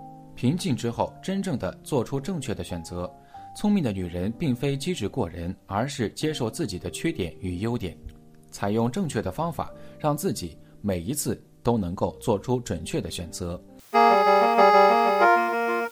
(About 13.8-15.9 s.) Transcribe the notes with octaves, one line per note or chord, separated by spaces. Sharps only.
A#3 G#4
G3
G3
A#3
G3 G#4
G3
A#3
G3
F4 A#4
A#3
A#3
F4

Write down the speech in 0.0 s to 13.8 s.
平静之后，真正的做出正确的选择。聪明的女人并非机智过人，而是接受自己的缺点与优点，采用正确的方法，让自己每一次都能够做出准确的选择，